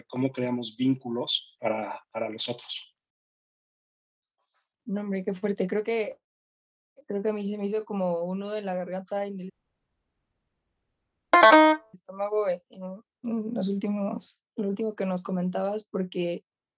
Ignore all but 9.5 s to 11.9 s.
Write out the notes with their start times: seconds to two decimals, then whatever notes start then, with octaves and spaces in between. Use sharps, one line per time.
11.33 F4
11.43 A3
11.52 D#4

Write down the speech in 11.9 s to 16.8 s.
estómago en, los últimos, lo último que nos comentabas, porque,